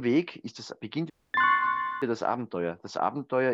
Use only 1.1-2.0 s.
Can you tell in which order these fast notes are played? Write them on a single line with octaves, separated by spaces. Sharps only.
A6 C6 F#6 C#6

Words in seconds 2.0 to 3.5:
ja das Abenteuer. Das Abenteuer